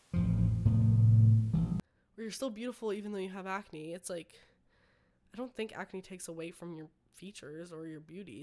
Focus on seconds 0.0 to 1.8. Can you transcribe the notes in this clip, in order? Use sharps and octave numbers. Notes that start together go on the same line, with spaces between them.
A1 F2 F3
F1 A2 A3 B3
A#1 E3 G3